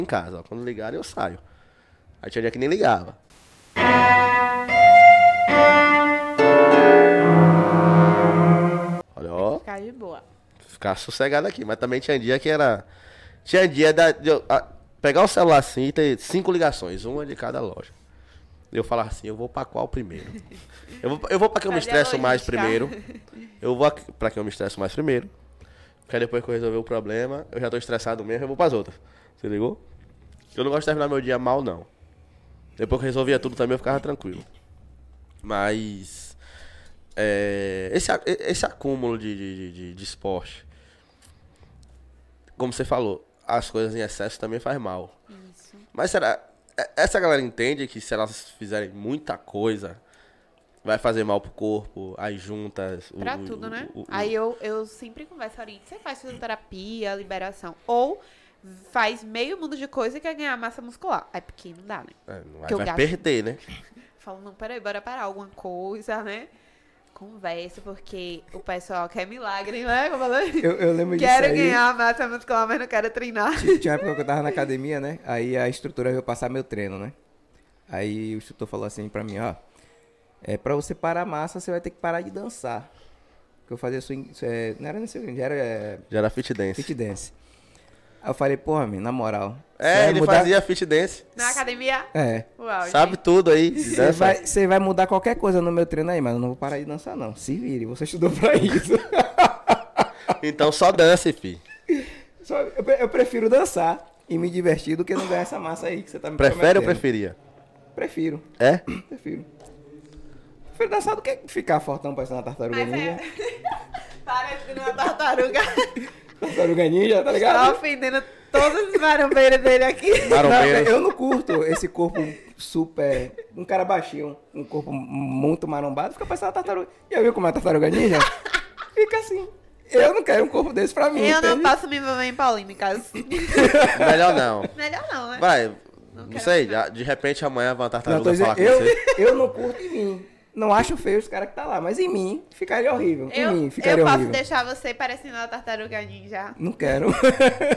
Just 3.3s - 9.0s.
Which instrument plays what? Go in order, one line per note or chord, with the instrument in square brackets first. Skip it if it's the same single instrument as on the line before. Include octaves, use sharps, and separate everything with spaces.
[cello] B3
F5
D4
[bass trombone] C#3 [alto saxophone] F3 [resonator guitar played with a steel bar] D4 A4
[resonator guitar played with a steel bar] B3 D4 G#4
[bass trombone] G#2 [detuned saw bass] E3 [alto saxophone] F3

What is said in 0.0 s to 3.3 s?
em casa, ó. Quando ligaram, eu saio. Aí tinha dia que nem ligava.